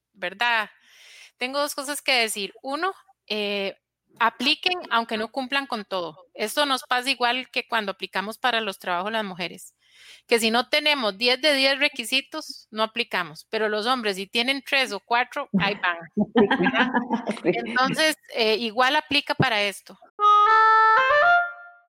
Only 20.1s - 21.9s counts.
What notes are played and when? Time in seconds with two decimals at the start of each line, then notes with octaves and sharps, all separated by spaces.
20.21 G#4
20.47 A4
20.97 C5
21.10 D5
21.23 F5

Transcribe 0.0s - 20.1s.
¿verdad? Tengo dos cosas que decir. Uno, eh, apliquen aunque no cumplan con todo. Esto nos pasa igual que cuando aplicamos para los trabajos las mujeres, que si no tenemos 10 de 10 requisitos, no aplicamos, pero los hombres si tienen 3 o 4, ahí van. Entonces, eh, igual aplica para esto.